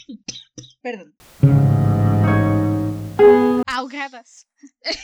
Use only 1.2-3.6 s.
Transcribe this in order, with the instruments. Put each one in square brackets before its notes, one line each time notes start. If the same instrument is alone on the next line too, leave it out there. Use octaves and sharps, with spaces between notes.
[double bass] A1 G#2 [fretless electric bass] C#3
[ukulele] D#4 C#5
[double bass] B3 [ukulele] G#4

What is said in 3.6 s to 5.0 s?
Ahogadas.